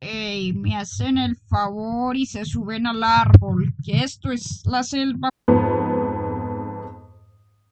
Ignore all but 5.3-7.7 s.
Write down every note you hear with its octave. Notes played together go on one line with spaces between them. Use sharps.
F2 G#2 B3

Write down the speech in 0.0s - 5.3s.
Ey, me hacen el favor y se suben al árbol, que esto es la selva